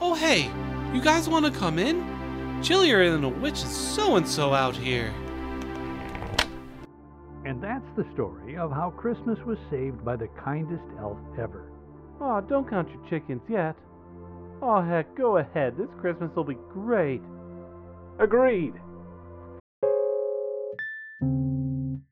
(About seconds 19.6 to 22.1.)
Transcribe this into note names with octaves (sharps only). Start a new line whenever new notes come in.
G#4 C5 C#5
A6
D#2 C#3 C4